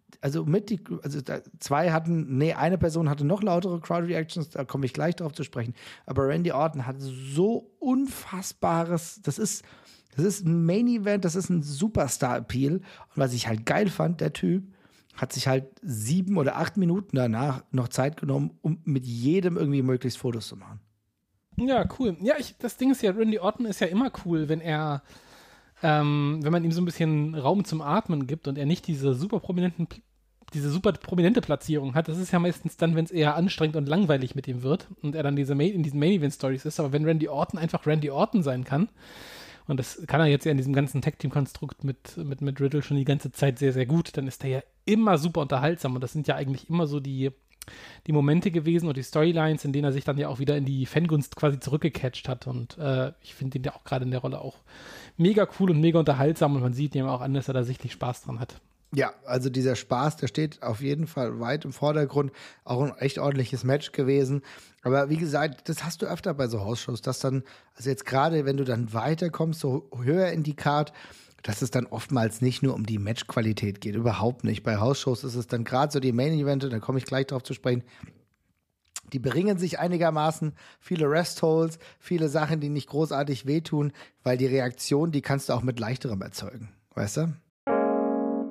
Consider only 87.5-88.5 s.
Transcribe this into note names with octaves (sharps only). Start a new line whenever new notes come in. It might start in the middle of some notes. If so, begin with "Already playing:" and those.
G#3 A#3 C#4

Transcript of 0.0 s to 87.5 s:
also mit die, also zwei hatten, nee, eine Person hatte noch lautere Crowd Reactions, da komme ich gleich drauf zu sprechen. Aber Randy Orton hat so unfassbares, das ist, das ist ein Main Event, das ist ein Superstar-Appeal. Und was ich halt geil fand, der Typ hat sich halt sieben oder acht Minuten danach noch Zeit genommen, um mit jedem irgendwie möglichst Fotos zu machen. Ja, cool. Ja, ich, das Ding ist ja, Randy Orton ist ja immer cool, wenn er, ähm, wenn man ihm so ein bisschen Raum zum Atmen gibt und er nicht diese super prominenten, diese super prominente Platzierung hat. Das ist ja meistens dann, wenn es eher anstrengend und langweilig mit ihm wird und er dann diese Main, in diesen Main Event Stories ist. Aber wenn Randy Orton einfach Randy Orton sein kann, und das kann er jetzt ja in diesem ganzen Tag-Team-Konstrukt mit, mit, mit Riddle schon die ganze Zeit sehr, sehr gut. Dann ist er ja immer super unterhaltsam und das sind ja eigentlich immer so die, die Momente gewesen und die Storylines, in denen er sich dann ja auch wieder in die Fangunst quasi zurückgecatcht hat. Und äh, ich finde ihn ja auch gerade in der Rolle auch mega cool und mega unterhaltsam und man sieht ihm auch an, dass er da sichtlich Spaß dran hat. Ja, also dieser Spaß, der steht auf jeden Fall weit im Vordergrund. Auch ein echt ordentliches Match gewesen. Aber wie gesagt, das hast du öfter bei so Hausshows, dass dann, also jetzt gerade, wenn du dann weiterkommst, so höher in die Card, dass es dann oftmals nicht nur um die Matchqualität geht. Überhaupt nicht. Bei Hausshows ist es dann gerade so die Main-Evente, da komme ich gleich drauf zu sprechen. Die beringen sich einigermaßen, viele Rest-Holes, viele Sachen, die nicht großartig wehtun, weil die Reaktion, die kannst du auch mit leichterem erzeugen. Weißt du?